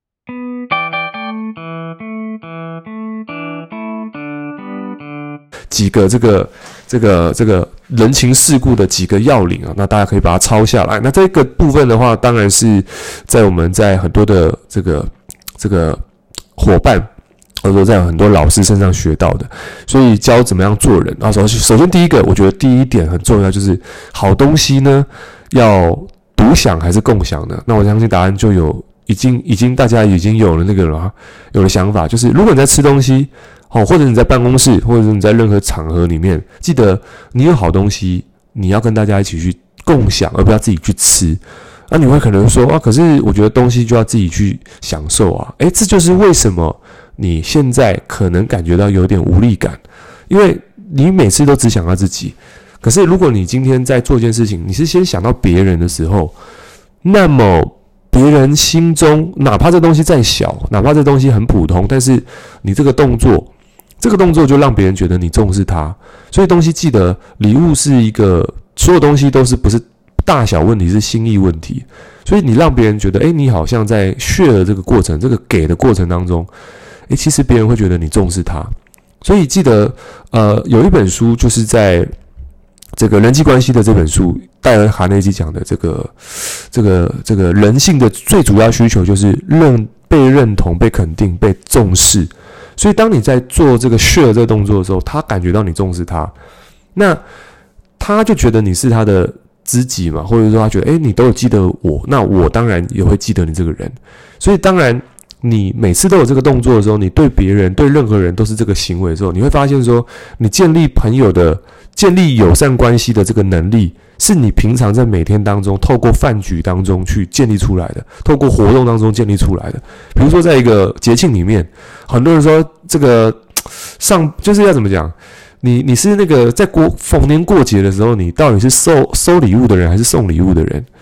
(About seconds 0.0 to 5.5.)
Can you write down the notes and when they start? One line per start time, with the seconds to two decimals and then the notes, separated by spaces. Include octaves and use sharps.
0.29 B3
0.71 E3 D5 G5
0.93 D5 G5
1.14 A3 D5 G5
1.57 E3
2.00 A3
2.43 E3
2.86 A3
3.29 E3 D4
3.72 A3 E4
4.15 D3 D4
4.58 G3 B3
5.00 D3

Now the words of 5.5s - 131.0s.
几个这个这个这个人情世故的几个要领啊，那大家可以把它抄下来。那这个部分的话，当然是在我们在很多的这个这个伙伴。或者说在很多老师身上学到的，所以教怎么样做人啊。首先，首先第一个，我觉得第一点很重要，就是好东西呢要独享还是共享呢？那我相信答案就有已经已经大家已经有了那个了，有了想法，就是如果你在吃东西，哦，或者你在办公室，或者是你在任何场合里面，记得你有好东西，你要跟大家一起去共享，而不要自己去吃。那你会可能说啊，可是我觉得东西就要自己去享受啊。诶，这就是为什么。你现在可能感觉到有点无力感，因为你每次都只想到自己。可是，如果你今天在做一件事情，你是先想到别人的时候，那么别人心中哪怕这东西再小，哪怕这东西很普通，但是你这个动作，这个动作就让别人觉得你重视他。所以，东西记得，礼物是一个所有东西都是不是大小问题，是心意问题。所以，你让别人觉得，诶，你好像在血的这个过程，这个给的过程当中。诶，其实别人会觉得你重视他，所以记得，呃，有一本书就是在这个人际关系的这本书，戴尔·卡内基讲的这个，这个，这个人性的最主要需求就是认被认同、被肯定、被重视。所以当你在做这个 share 这个动作的时候，他感觉到你重视他，那他就觉得你是他的知己嘛，或者说他觉得，诶，你都有记得我，那我当然也会记得你这个人。所以，当然你每次都有这个动作的时候，你对别人、对任何人都是这个行为的时候，你会发现说，你建立朋友的、建立友善关系的这个能力，是你平常在每天当中透过饭局当中去建立出来的，透过活动当中建立出来的。比如说，在一个节庆里面，很多人说这个上就是要怎么讲？你你是那个在过逢年过节的时候，你到底是收收礼物的人还是送礼物的人？